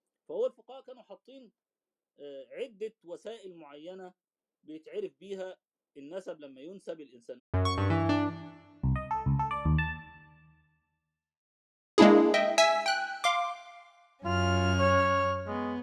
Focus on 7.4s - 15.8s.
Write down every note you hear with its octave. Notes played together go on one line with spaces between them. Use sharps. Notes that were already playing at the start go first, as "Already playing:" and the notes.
F#2
C#6
G2
E3
D4
C2
D#5
A4
C#2
A4
D5
D#2
A5
G#3 A#3 D4 E4 G#4
D#5 E5 G5
E5 G#5 E6 B6
G5 F#6
F5 C6 D6
F#2 C#4 F4 F6
C#5
G#3 B3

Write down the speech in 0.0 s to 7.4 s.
فهو الفقهاء كانوا حاطين آه، عدة وسائل معينة بيتعرف بيها النسب لما ينسب الإنسان.